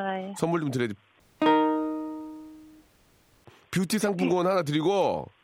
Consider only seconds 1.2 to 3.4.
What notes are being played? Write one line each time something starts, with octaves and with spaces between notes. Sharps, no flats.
D#4 A#4